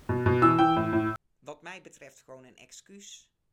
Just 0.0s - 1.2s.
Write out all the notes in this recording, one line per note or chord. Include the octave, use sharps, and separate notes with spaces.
B2
B2
E3 E6
E3 G5
A2
A2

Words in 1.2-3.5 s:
wat mij betreft gewoon een excuus.